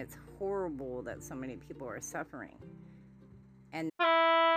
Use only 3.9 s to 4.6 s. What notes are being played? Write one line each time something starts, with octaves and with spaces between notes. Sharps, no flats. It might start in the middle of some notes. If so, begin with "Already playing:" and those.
F4
E4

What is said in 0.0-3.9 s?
it's horrible that so many people are suffering and